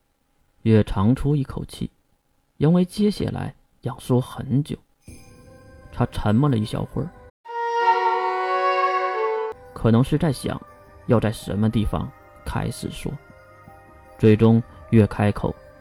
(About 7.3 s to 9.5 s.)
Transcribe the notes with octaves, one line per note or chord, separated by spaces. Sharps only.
A#4
F#4 B4
C#5
A4 B4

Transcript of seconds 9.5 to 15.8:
可能是在想，要在什么地方开始说。最终，月开口，